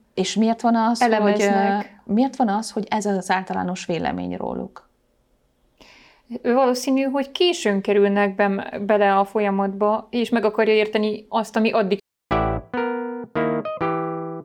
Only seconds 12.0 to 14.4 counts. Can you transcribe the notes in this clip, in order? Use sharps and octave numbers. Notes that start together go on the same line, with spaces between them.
A1 E4 G4 D5 E5 F#5
B3 A#4
D#3 A#3 E4
D#5
E3 G4